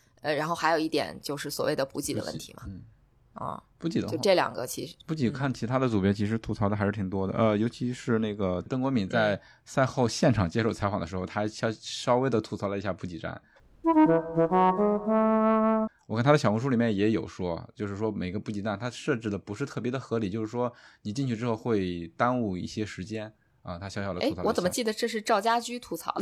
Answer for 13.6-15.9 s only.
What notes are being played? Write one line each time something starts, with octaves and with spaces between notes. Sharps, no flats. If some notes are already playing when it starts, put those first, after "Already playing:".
E4
D#4
E3
E3
F#3
G#3
A3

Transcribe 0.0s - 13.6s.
呃，然后还有一点就是所谓的补给的问题嘛，嗯，啊，补给的话，就这两个其实，补给看其他的组别，其实吐槽的还是挺多的。呃，尤其是那个邓国敏在赛后现场接受采访的时候，他还稍稍微的吐槽了一下补给站。